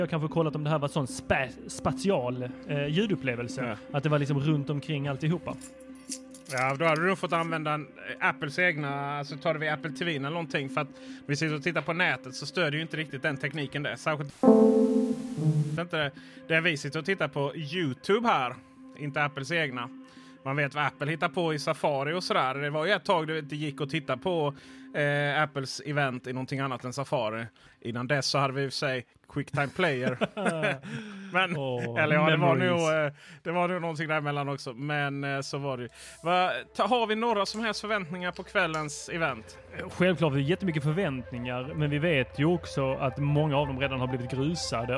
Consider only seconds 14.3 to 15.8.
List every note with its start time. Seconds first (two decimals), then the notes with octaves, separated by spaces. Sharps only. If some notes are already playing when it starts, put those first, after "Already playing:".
14.43 A3 B3 C4
15.37 D3 D#3